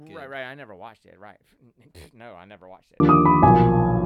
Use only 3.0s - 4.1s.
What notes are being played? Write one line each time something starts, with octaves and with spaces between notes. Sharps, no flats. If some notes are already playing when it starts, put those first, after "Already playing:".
Already playing: D#2 D3 F3 D6
D#6
B5
B1 A#2 F3 G#5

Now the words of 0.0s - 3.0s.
a kid. Right, right. I never watched it. Right. no, I never watched it.